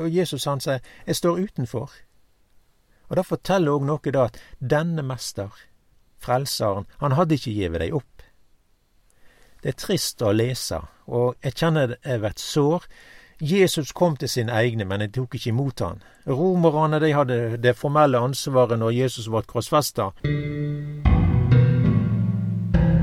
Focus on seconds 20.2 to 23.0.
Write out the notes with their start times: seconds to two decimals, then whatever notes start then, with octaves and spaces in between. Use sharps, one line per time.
20.24 D3
21.05 A1 F#2 C3 E3
21.29 B2
21.51 B2 D#3 E3
21.84 A2 F3 G3
22.74 F1 E3 F3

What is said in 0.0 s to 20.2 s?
og Jesus han sier, jeg står utenfor. Og Det forteller òg noe da at denne mester, Frelseren, han hadde ikke gitt deg opp. Det er trist å lese, og jeg kjenner jeg blir sår. Jesus kom til sine egne, men de tok ikke imot han. Romerne de hadde det formelle ansvaret når Jesus ble krossfesta,